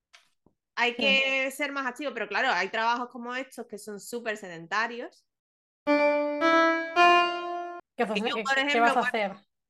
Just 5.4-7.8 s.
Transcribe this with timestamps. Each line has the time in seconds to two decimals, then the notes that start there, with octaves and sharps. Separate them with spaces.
5.87 D4
6.42 E4
6.96 F4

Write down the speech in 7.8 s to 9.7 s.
¿Qué, yo, por qué ejemplo, vas a cuando- hacer?